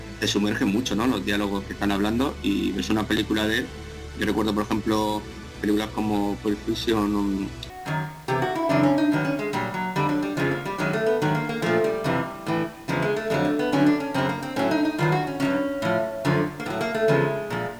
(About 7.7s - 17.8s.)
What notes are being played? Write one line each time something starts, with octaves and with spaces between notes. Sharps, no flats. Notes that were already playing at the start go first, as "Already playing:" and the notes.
Already playing: F#4
F#2 D#3 F#3
E2 C3 G4
F#4
E4
F#2 C#3 E3 D4
C#4
D#4
G2 D#3 F#3
C#4
G#3
A#2 F#3 G3
F#3
F2 D3 G3
F#3
G3
F2 C#3 F3 G#3
A#3
G3
F#2 D#3 F#3 G#3
A3
B3
G#2 D#3 F#3
A#3
A#3
A#2 F3 A3
G3
F2 C3 E3
A2 E3
E2 C#3 F3 G#3
G#3
A3
F2 D3 F#3 G#3
A3
B3
G2 D3 F#3 C#4
D4
C#4
F#2 C#3 F#3 C4
A#3
C4
A2 F#3 C#4
D#4
D#4
G2 D#3 F#3 F4
F#4
C#4
G2 D#3 F#3 C#4
A2 F3
F#2 D3 F3
A#3
A2 F#3 B3
A#3
A3
E2 C#3 F3 G#3
A#2 F3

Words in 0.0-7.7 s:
te sumergen mucho ¿no? los diálogos que están hablando y ves una película de yo recuerdo por ejemplo películas como Pulp Fiction